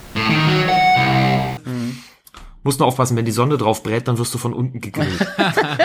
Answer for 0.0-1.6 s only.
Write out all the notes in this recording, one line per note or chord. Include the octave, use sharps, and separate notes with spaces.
A2
D#3
F#3
F#5
C2